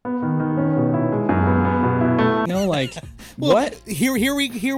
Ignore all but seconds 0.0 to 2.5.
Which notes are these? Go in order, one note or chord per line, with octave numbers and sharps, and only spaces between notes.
B3
D#3
D#3
C#4
B2
E4
G#3
F#2
B3
B3
B2
E4
A3